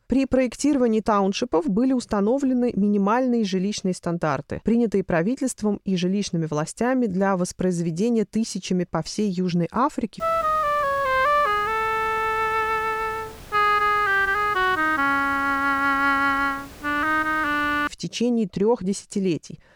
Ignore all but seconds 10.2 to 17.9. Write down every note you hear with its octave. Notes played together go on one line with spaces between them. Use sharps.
E5
D#5
D5
C#5
C5
D5
G#4
A4
G#4
G#4
G4
G4
G#4
F#4
D#4
C#4
D4
D#4
D#4
D4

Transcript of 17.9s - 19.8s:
в течение трех десятилетий,